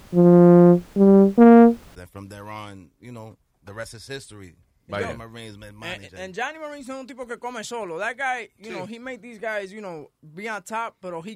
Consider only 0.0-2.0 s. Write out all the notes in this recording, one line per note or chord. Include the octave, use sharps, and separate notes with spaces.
F3
G3
A#3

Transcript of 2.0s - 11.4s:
Then from there on, you know, the rest is history. Vaya. Yo, Marines man, And, manager. and Johnny Marines es un tipo que come solo. That guy, you know, he made these guys, you know, be on top, but he